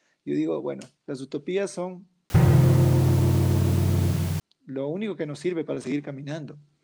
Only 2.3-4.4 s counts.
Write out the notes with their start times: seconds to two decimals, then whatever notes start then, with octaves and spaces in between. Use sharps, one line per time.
2.34 F#2 C3 D#3 F3